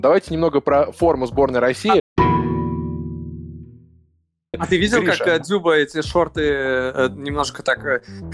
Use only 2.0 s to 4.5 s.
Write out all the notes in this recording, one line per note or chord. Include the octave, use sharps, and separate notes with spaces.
E2 A#2 D3 F#4 B5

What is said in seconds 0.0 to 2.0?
Давайте немного про форму сборной России.